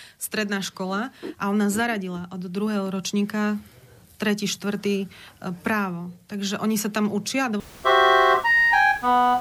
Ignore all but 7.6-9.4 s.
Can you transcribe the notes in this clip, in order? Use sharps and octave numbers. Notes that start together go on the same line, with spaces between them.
F#4 G4 C5 E5
A#5
G5 G#5
B3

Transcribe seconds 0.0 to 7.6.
stredná škola a ona zaradila od druhého ročníka tretí, štvrtý e, právo. Takže oni sa tam učia.